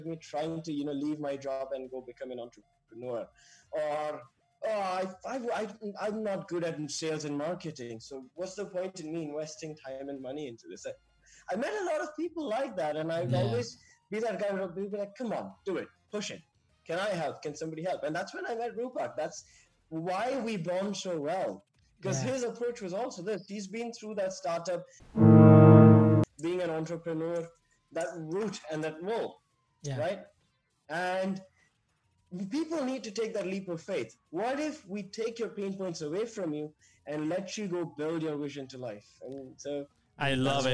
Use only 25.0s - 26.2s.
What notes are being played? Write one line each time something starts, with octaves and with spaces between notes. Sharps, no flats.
A2 D#3